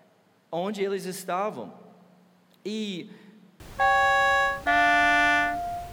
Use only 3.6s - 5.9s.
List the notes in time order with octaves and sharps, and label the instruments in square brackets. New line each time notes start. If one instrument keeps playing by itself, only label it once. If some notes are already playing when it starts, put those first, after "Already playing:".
[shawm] C#5 [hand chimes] G5
[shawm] D4 [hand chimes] F5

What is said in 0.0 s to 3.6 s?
onde eles estavam. E